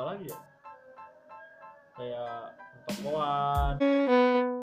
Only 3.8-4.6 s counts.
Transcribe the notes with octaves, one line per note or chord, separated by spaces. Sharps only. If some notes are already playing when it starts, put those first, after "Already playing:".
Already playing: C#4
B3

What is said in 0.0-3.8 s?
lagi ya kayak tokoan